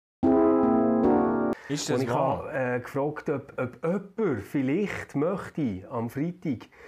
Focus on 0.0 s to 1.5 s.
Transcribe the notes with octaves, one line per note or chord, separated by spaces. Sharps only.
C4 E4 G#4
A#3
D4 F#4 A#4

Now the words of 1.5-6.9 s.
Ist das und ich habe äh, gefragt, ob, ob jemand vielleicht möchte am Freitag